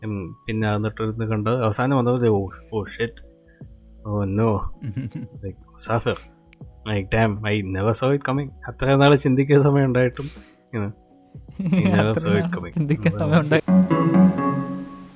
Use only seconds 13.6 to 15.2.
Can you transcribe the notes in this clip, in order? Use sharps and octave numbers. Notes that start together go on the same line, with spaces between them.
F#2
C#3 E3
F#2
C#3